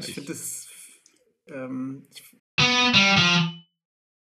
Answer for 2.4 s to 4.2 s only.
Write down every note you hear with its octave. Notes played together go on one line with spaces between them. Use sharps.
B3
G3
F3